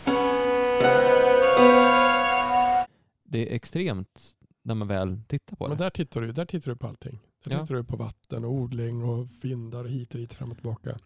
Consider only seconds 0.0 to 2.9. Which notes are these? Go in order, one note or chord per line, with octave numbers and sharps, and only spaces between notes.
B3 C#4
C#2 C5 F#5
C#5 F5
B3
F#5